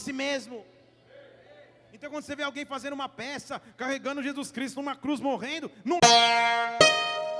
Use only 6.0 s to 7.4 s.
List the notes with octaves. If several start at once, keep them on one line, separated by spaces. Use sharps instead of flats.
A#3
D#5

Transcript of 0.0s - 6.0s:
si mesmo. Então, quando você vê alguém fazendo uma peça, carregando Jesus Cristo numa cruz morrendo, não